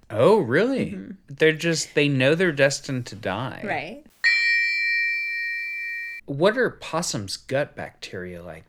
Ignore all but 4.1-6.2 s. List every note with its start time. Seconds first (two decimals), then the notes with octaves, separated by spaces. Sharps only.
4.24 A#6 B6 D7